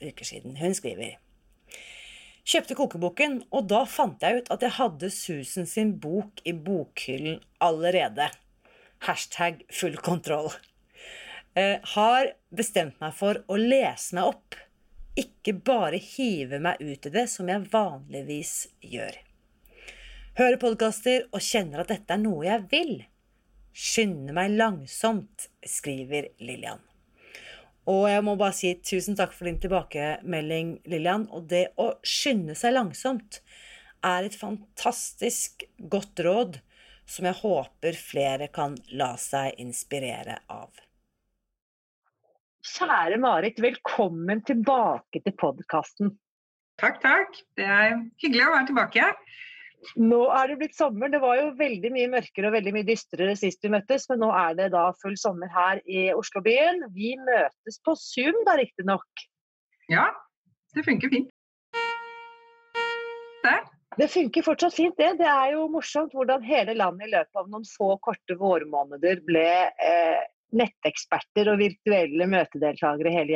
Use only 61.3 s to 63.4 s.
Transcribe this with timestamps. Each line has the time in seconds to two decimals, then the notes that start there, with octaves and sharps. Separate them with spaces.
61.74 A#4
62.75 A#4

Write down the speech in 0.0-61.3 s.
uker siden. Hun skriver Kjøpte kokeboken, og da fant jeg ut at jeg hadde Susan sin bok i bokhyllen allerede. Hashtag full kontroll. Eh, har bestemt meg for å lese meg opp, ikke bare hive meg ut i det som jeg vanligvis gjør. Hører podkaster og kjenner at dette er noe jeg vil. Skynde meg langsomt, skriver Lillian. Og jeg må bare si tusen takk for din tilbakemelding, Lillian. Og det å skynde seg langsomt er et fantastisk godt råd som jeg håper flere kan la seg inspirere av. Kjære Marit, velkommen tilbake til podkasten. Takk, takk. Det er hyggelig å være tilbake. Nå er det blitt sommer. Det var jo veldig mye mørkere og veldig mye dystrere sist vi møttes, men nå er det da full sommer her i Oslobyen. Vi møtes på Zoom da, riktignok. Ja, det funker fint,